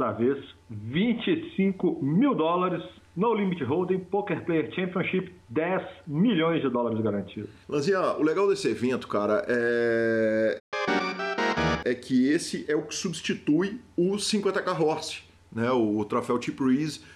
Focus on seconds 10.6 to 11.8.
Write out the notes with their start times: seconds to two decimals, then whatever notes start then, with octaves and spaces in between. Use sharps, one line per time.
10.73 G#4 C5 D5
10.88 F#3 G3 A#3 C#4 D4 F#4
11.00 F#3 D6
11.19 G4 E5
11.38 G#3 A#3 E4 F#4 A#4 C5
11.57 D#2 E3 A#3 G#4 D5 F#5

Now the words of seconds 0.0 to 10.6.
da vez, 25 mil dólares no Limit Holding Poker Player Championship, 10 milhões de dólares garantidos. Lanzinha, o legal desse evento, cara, é,